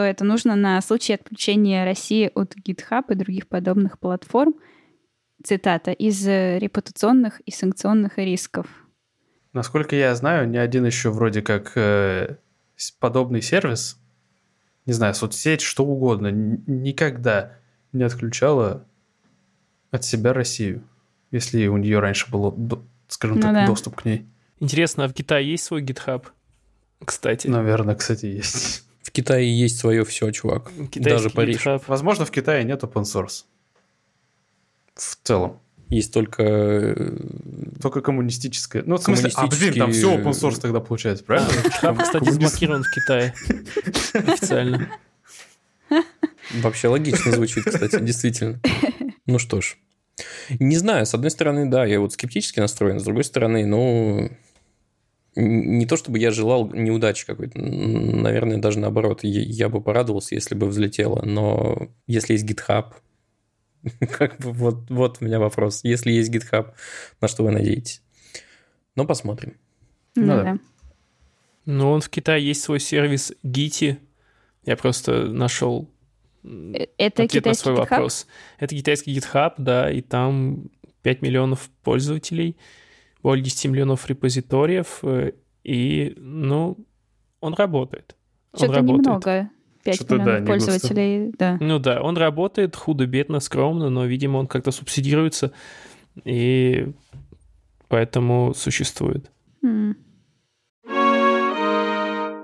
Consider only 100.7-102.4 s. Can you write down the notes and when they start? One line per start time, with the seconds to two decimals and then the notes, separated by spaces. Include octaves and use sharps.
100.88 A#3 C#4 F#4 C#5
101.55 G#3 D#4 A#4 D#5